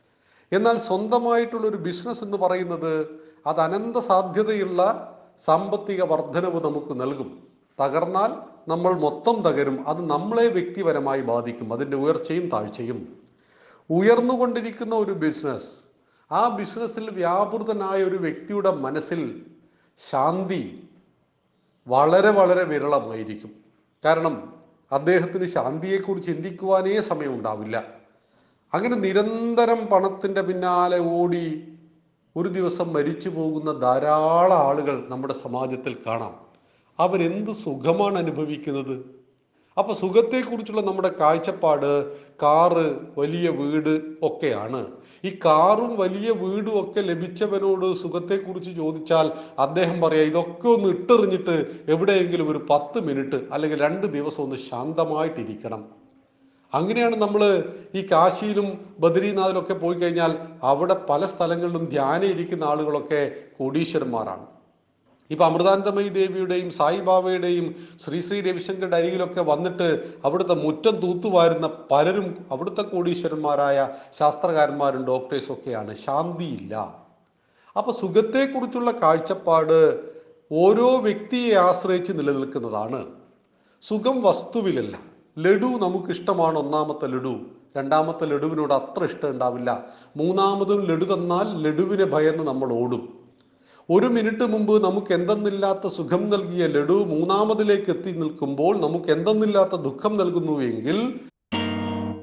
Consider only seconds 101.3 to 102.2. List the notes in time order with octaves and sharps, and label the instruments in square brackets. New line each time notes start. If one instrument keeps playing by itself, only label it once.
[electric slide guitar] G2 A#3 D#4 A#4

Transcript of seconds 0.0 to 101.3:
എന്നാൽ സ്വന്തമായിട്ടുള്ള ഒരു ബിസിനസ് എന്ന് പറയുന്നത് അത് അനന്ത സാധ്യതയുള്ള സാമ്പത്തിക വർധനവ് നമുക്ക് നൽകും. തകർന്നാൽ നമ്മൾ മൊത്തം തകരും അത് നമ്മളെ വ്യക്തിപരമായി ബാധിക്കും അതിന്റെ ഉയർച്ചയും താഴ്ചയും. ഉയർന്നുകൊണ്ടിരിക്കുന്ന ഒരു ബിസിനസ് ആ ബിസിനസ്സിൽ വ്യാപൃതനായ ഒരു വ്യക്തിയുടെ മനസ്സിൽ ശാന്തി വളരെ വളരെ വിരളമായിരിക്കും. കാരണം അദ്ദേഹത്തിന് ശാന്തിയെക്കുറിച്ച് ചിന്തിക്കുവാനേ സമയമുണ്ടാവില്ല. അങ്ങനെ നിരന്തരം പണത്തിന്റെ പിന്നാലെ ഓടി ഒരു ദിവസം മരിച്ചു പോകുന്ന ധാരാളം ആളുകൾ നമ്മുടെ സമാജത്തിൽ കാണാം. അവരെന്ത് സുഖമാണ് അനുഭവിക്കുന്നത്? അപ്പൊ സുഖത്തെക്കുറിച്ചുള്ള നമ്മുടെ കാഴ്ചപ്പാട് കാറ് വലിയ വീട് ഒക്കെയാണ്. ഈ കാറും വലിയ വീടും ഒക്കെ ലഭിച്ചവനോട് സുഖത്തെക്കുറിച്ച് ചോദിച്ചാൽ അദ്ദേഹം പറയാ ഇതൊക്കെ ഒന്ന് ഇട്ടെറിഞ്ഞിട്ട് എവിടെയെങ്കിലും ഒരു പത്ത് മിനിറ്റ് അല്ലെങ്കിൽ രണ്ട് ദിവസം ഒന്ന് ശാന്തമായിട്ടിരിക്കണം. അങ്ങനെയാണ് നമ്മൾ ഈ കാശിയിലും ബദ്രീനാഥിലും ഒക്കെ പോയി കഴിഞ്ഞാൽ അവിടെ പല സ്ഥലങ്ങളിലും ധ്യാനം ഇരിക്കുന്ന ആളുകളൊക്കെ കോടീശ്വരന്മാരാണ്. ഇപ്പൊ അമൃതാനന്ദമയി ദേവിയുടെയും സായിബാബയുടെയും ശ്രീ ശ്രീ രവിശങ്കറുടെ അരികിലൊക്കെ വന്നിട്ട് അവിടുത്തെ മുറ്റം തൂത്തുവാരുന്ന പലരും അവിടുത്തെ കോടീശ്വരന്മാരായ ശാസ്ത്രകാരന്മാരും ഡോക്ടേഴ്സും ഒക്കെയാണ്. ശാന്തിയില്ല. അപ്പൊ സുഖത്തെക്കുറിച്ചുള്ള കാഴ്ചപ്പാട് ഓരോ വ്യക്തിയെ ആശ്രയിച്ച് നിലനിൽക്കുന്നതാണ്. സുഖം വസ്തുവിലല്ല. ലഡു നമുക്ക് ഇഷ്ടമാണ് ഒന്നാമത്തെ ലഡു. രണ്ടാമത്തെ ലഡുവിനോട് അത്ര ഇഷ്ടം ഉണ്ടാവില്ല. മൂന്നാമതും ലഡു തന്നാൽ ലഡുവിനെ ഭയന്ന് നമ്മൾ ഓടും. ഒരു മിനിറ്റ് മുമ്പ് നമുക്ക് എന്തെന്നില്ലാത്ത സുഖം നൽകിയ ലഡു മൂന്നാമതിലേക്ക് എത്തി നിൽക്കുമ്പോൾ നമുക്ക് എന്തെന്നില്ലാത്ത ദുഃഖം നൽകുന്നുവെങ്കിൽ